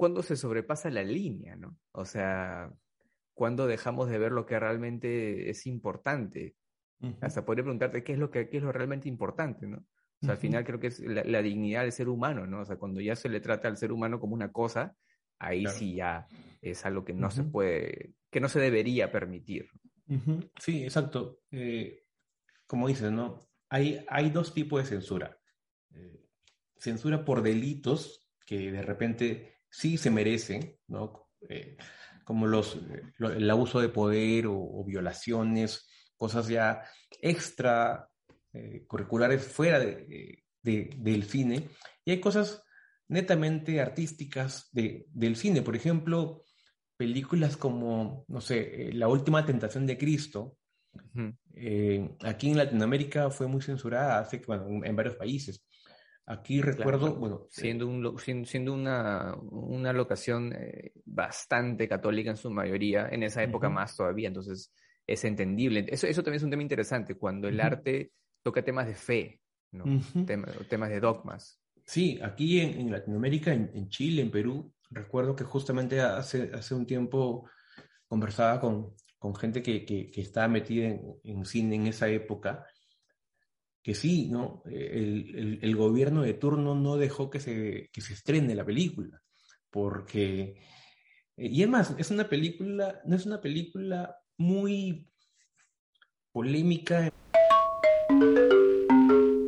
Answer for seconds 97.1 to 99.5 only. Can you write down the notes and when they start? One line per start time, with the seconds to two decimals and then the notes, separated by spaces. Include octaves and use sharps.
97.34 E5
97.50 C#6
97.84 D#5
98.10 C#4
98.21 A4
98.36 B4
98.51 G4
98.90 C4
99.09 G#4